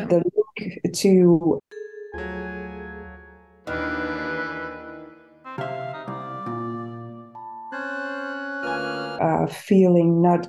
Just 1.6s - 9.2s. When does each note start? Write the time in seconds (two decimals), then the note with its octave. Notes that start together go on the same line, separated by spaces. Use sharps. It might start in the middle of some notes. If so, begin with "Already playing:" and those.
1.71 G#4 A4
2.14 D2 F3 F#3 G#5
3.67 D#2 D#3 E3 D4 B4
5.45 C4
5.58 C3 E5 F5
5.94 D#4
6.08 C2 D5
6.46 A#2
7.35 A5 B5
7.72 C4 C#4 C5 F#6 G#6 A6
8.63 D2 A#3 F4 B4 D#5 G#5 F6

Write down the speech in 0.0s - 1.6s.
the link to